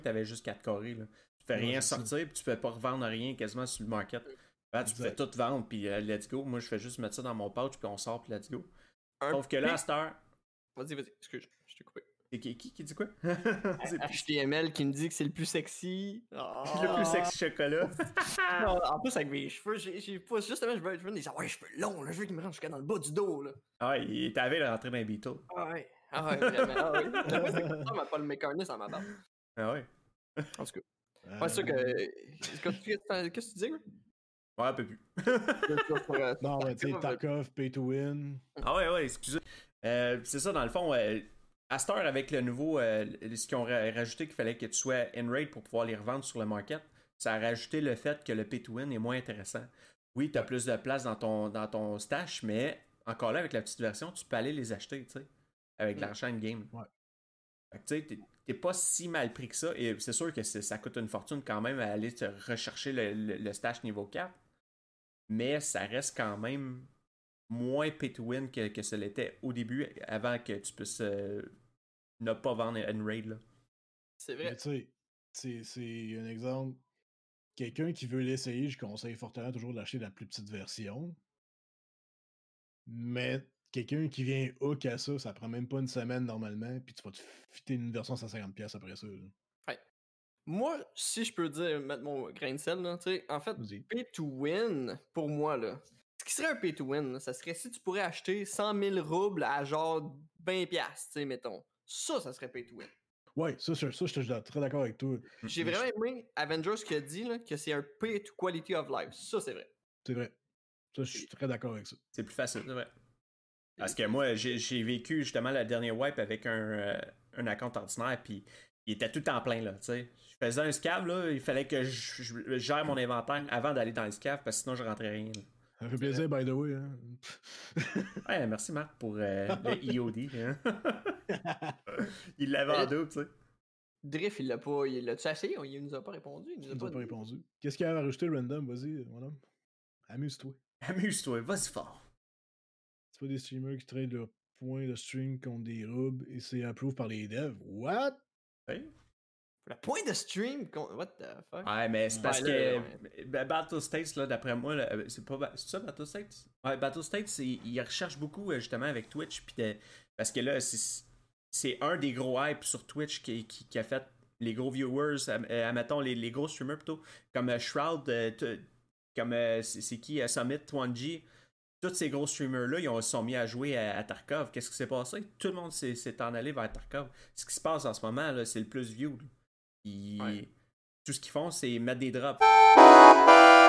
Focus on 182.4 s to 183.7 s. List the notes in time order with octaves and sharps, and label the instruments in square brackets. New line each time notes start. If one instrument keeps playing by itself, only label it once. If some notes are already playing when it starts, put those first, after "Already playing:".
[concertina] A4 G5
C#4 D#4 E4 F#4 G#4 B4
E4 B4 D5 F5 G5